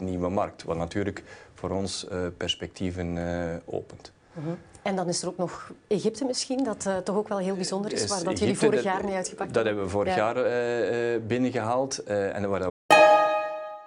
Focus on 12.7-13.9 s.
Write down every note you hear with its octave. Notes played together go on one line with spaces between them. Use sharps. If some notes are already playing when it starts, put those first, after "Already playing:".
D#5 G#5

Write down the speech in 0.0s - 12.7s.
nieuwe markt. Wat natuurlijk voor ons perspectieven opent. Mm -hmm. En dan is er ook nog Egypte misschien, dat uh, toch ook wel heel bijzonder is, waar dat jullie vorig jaar mee uitgepakt Dat hebben we vorig ja. jaar uh, binnengehaald en waar